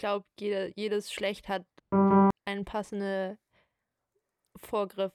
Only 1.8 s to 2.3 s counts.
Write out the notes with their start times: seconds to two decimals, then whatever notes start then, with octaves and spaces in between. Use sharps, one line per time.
1.92 G3
2.10 G3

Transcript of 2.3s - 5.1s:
eine passende Vorgriff,